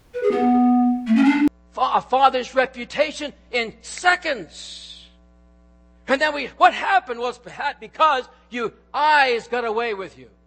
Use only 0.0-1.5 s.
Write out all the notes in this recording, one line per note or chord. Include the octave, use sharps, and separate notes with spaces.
B4
G#4
B3
A3
C#4
D4